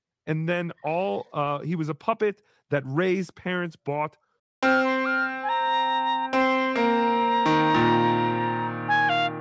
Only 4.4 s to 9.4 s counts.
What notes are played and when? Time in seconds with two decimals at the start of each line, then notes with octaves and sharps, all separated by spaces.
4.63 C4 F6
4.84 C6
5.05 F6
5.43 G#5
5.49 A#5
6.33 C4 C6
6.75 A#3 A#5
7.46 D#3
7.74 A#2
8.88 G#5
9.09 F5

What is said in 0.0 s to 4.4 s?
and then all uh he was a puppet that Ray's parents bought